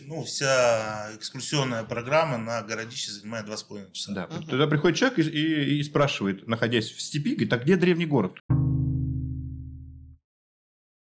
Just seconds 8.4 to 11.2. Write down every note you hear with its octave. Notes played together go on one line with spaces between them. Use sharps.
D#1 C3 D#3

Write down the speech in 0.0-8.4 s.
Ну, вся экскурсионная программа на городище занимает два с половиной часа. Да, угу. туда приходит человек и, и, и спрашивает, находясь в степи, говорит, а где древний город?